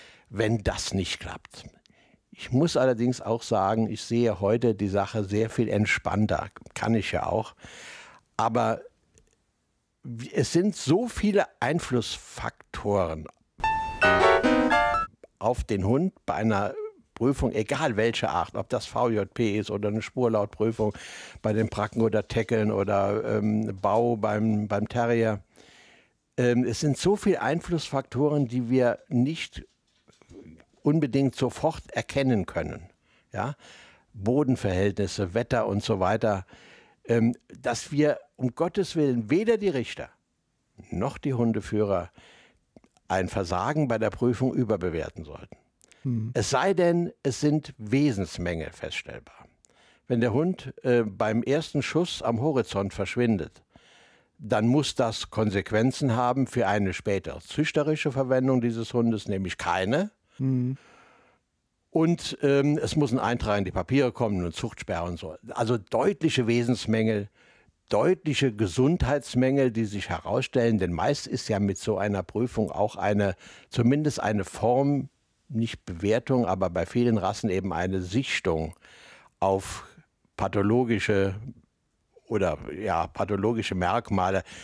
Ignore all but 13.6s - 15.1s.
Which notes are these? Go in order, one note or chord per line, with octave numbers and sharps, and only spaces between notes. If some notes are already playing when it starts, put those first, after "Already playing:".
A5
F#2 G4 D#5 F#6 E7
F#4 G4 A4 A#4 C#5 E5
B3 C4 D#4
D5 F5 A5 G#6
E6